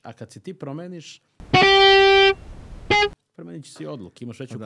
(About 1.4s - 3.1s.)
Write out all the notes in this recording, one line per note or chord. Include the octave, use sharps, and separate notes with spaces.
F#4
G4
G#4